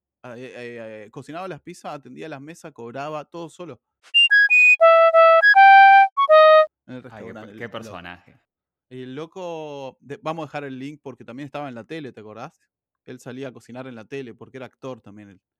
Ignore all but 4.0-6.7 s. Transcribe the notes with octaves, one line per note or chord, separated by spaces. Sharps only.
F7
G#6
D#7
E5
E5
G#6
G5
C#6
D#5